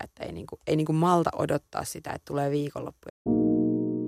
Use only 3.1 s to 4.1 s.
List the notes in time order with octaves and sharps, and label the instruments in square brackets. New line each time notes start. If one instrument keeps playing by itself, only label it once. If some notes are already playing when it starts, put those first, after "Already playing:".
[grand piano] B2 F#3 A#3 D#4 G#4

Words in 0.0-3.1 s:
että ei, niinku, ei niinku malta odottaa sitä, että tulee viikonloppu